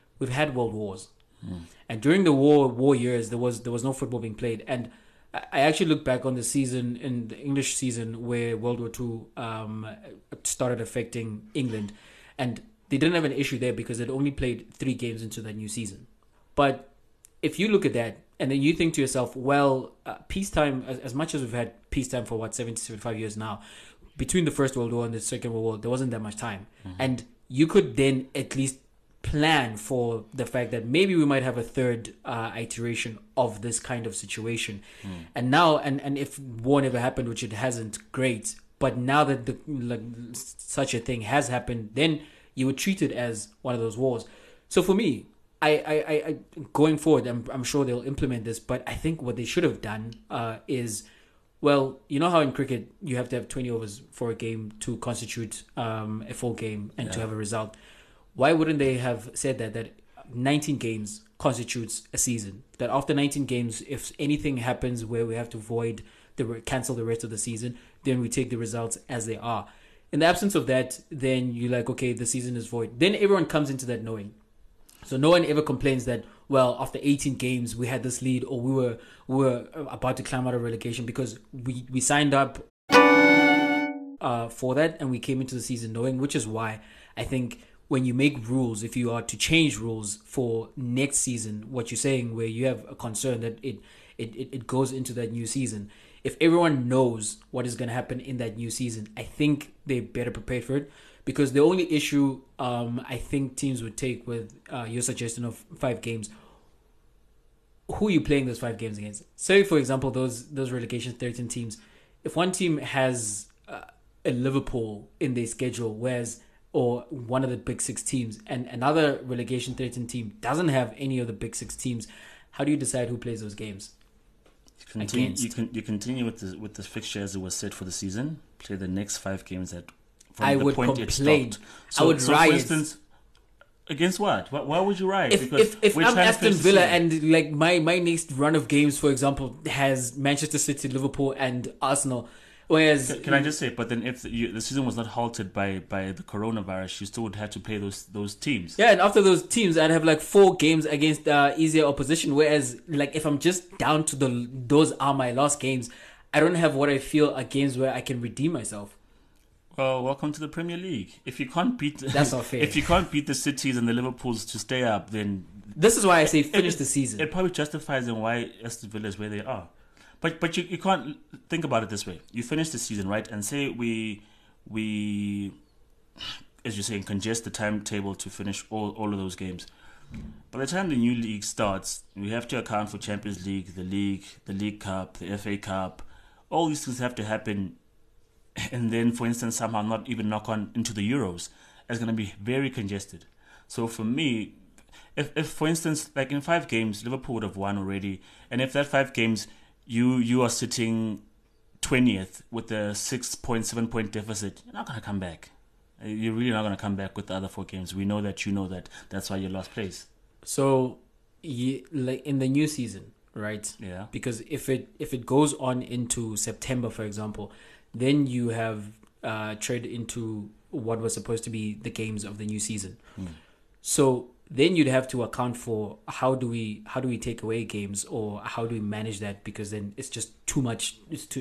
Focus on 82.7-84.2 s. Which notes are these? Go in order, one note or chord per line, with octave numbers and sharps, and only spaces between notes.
C#4 D4 B4 D5 F#5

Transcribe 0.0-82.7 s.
we've had world wars. And during the war war years, there was there was no football being played. And I actually look back on the season in the English season where World War Two um, started affecting England, and they didn't have an issue there because they'd only played three games into that new season. But if you look at that and then you think to yourself, well, uh, peacetime, as, as much as we've had peacetime for what 70, 75 years now, between the First World War and the Second World War, there wasn't that much time. And you could then at least plan for the fact that maybe we might have a third uh, iteration of this kind of situation. And now, and, and if war never happened, which it hasn't, great. But now that the, like, such a thing has happened, then you would treat it as one of those wars. So for me, I, I, I, I going forward, I'm, I'm sure they'll implement this. But I think what they should have done uh, is, well, you know how in cricket you have to have 20 overs for a game to constitute um, a full game and to have a result. Why wouldn't they have said that that 19 games constitutes a season? That after 19 games, if anything happens where we have to void the cancel the rest of the season, then we take the results as they are. In the absence of that, then you're like, okay, the season is void. Then everyone comes into that knowing. So no one ever complains that well after 18 games we had this lead or we were we were about to climb out of relegation because we we signed up